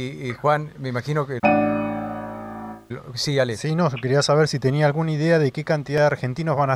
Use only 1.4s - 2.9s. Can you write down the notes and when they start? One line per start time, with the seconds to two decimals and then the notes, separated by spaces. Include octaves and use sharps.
1.43 A1 D4 F#5 D#7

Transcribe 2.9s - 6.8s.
lo- Sí, Ale. Sí, no, quería saber si tenía alguna idea de qué cantidad de argentinos van a